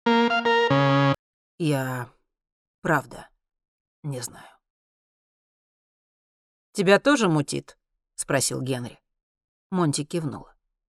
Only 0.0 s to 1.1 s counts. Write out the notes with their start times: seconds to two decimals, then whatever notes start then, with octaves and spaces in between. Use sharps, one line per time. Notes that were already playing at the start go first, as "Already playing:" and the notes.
0.06 A#3
0.30 F5
0.45 A#4
0.70 C#3